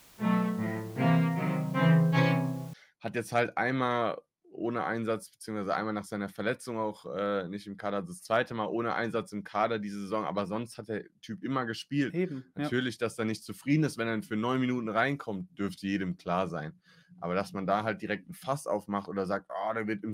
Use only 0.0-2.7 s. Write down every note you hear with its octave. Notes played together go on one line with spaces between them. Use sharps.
B2 F#3 A3
A2 F3
C3 E3 A#3
C3 D#3 F#3
C#3 E3 C4
C3 E3 C#4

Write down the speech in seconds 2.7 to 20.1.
hat jetzt halt einmal ohne Einsatz, beziehungsweise einmal nach seiner Verletzung auch äh, nicht im Kader, das zweite Mal ohne Einsatz im Kader diese Saison, aber sonst hat der Typ immer gespielt. Eben, Natürlich, ja. dass er nicht zufrieden ist, wenn er für neun Minuten reinkommt, dürfte jedem klar sein. Aber dass man da halt direkt ein Fass aufmacht oder sagt, oh, der wird im